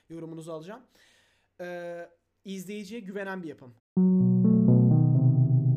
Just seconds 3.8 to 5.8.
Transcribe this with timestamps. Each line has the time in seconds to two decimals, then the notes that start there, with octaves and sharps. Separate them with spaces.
3.97 F#3
4.20 B2
4.44 A3
4.68 B2
4.91 D#3
5.15 C3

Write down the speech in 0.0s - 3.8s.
yorumunuzu alacağım. Ee, izleyiciye güvenen bir yapım.